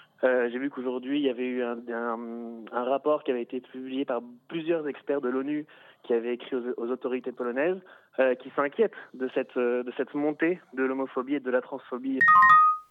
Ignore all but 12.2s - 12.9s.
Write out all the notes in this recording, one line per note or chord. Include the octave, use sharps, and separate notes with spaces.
A#6
D#6
C6
A#6
D#6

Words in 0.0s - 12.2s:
euh, J'ai vu qu'aujourd'hui, il y avait eu un, un, un, rapport qui avait été publié par plusieurs experts de l'ONU qui avaient écrit aux, aux autorités polonaises, euh, qui s'inquiètent de cette, euh, de cette montée de l'homophobie et de la transphobie